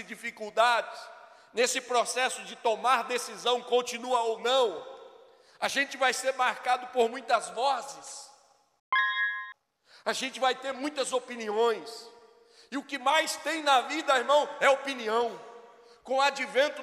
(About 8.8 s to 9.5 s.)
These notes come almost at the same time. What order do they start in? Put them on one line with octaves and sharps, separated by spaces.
C6 G#6 A#6